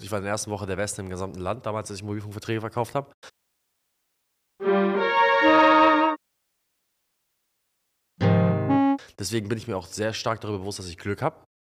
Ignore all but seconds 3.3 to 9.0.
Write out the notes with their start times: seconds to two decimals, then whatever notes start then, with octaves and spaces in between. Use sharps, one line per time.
4.64 G3 F4
5.00 A#4 C#5 A#5
5.42 D#4
8.21 G#2 C3 D#3 F3
8.69 C#4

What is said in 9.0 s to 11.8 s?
Deswegen bin ich mir auch sehr stark darüber bewusst, dass ich Glück habe.